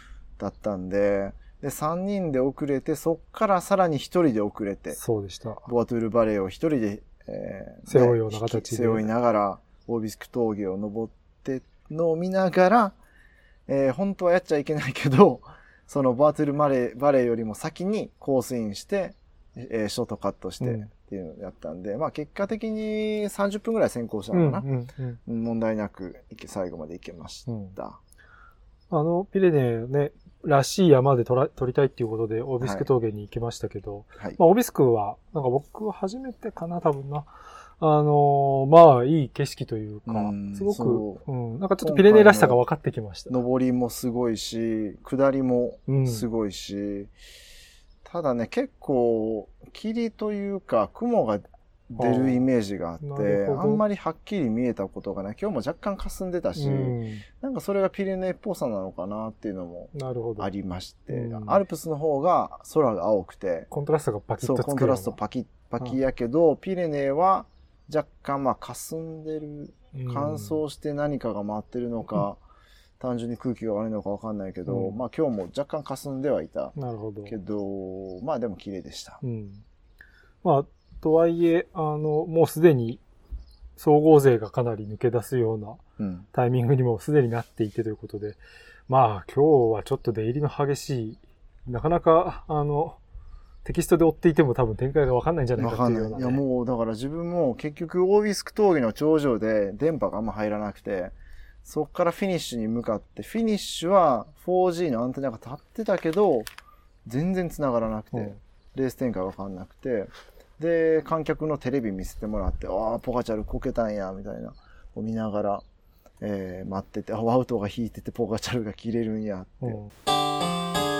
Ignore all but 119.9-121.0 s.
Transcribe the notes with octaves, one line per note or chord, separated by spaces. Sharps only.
D3 G4
F3
D3 G#4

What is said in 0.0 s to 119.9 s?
だったんで、で、3人で遅れて、そっからさらに1人で遅れて、そうでした。ボアトゥールバレーを1人で、えー背負うようなね形で背負いながら、オービスク峠を登っ てのを見ながら、えー本当はやっちゃいけないけど、そのボアトゥールバレーバレーよりも先にコースインして、えーショートカットしてうんっていうのをやったんで、まあ結果的に30分ぐらい先行したうん、うのかな。ん、うん。問題なく最後まで行けましうんた。あの、ピレネーね、らしい山で撮りたいっていうことで、オービスク峠に行きましたけど、はい。まあ、オービスクは、なんか僕は初めてかな、多分な。あのーまあ、いい景色というかうん、すごそく、うん、なんかちょっとピレネーらしさが分かってきました。上りもすごいし、下りもうん。すごいし、ただね、結構、霧というか、雲が出るイメージがあって、あんまりはっきり見えたことがない。今日も若干霞んでたし、うん、なんかそれがピレネーっぽさなのかなっていうのもあ。りまして、うん。アルプスの方が空が青くて、コントラストがパキッそう、とつくような。コントラストパキッ、パキやけど、ピレネーは若干まあ霞んでるうん乾燥して何かが回ってるのか、単純に空気が悪いのかわかんないけど、うんまあ今日も若干霞んではいたなるほど。けど、まあでも綺麗でした。うん。まあ、とはいえ、あの、もうすでに、総合勢がかなり抜け出すようなうん。タイミングにもすでになっていてということで、まあ今日はちょっと出入りの激しい、なかなか、あの、テキストで追っていても多分展開がわかんないんじゃないわか。っていようない。ね、やもうだから自分も結局オービスク峠の頂上で電波があんま入らなくて、そっからフィニッシュに向かって、フィニッシュは 4G のアンテナが立ってたけど、全然繋がらなくて、うん。レース展開わかんなくて、で、観客のテレビ見せてもらって、ああ、ポカチャルこけたんや、みたいな、を見ながら、えー待ってて、あ、ワウトが引いててポカチャルが切れるんやって、